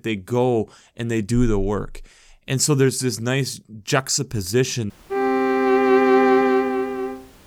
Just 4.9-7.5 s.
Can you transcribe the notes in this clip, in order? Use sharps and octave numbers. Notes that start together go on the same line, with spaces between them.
C4 G4